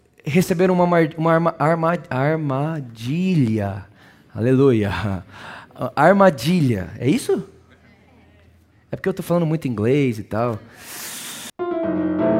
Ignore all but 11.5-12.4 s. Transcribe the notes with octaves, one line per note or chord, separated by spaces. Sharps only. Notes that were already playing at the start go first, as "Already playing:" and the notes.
F4
E4
F#1 D#4
C3 E3 A3 E4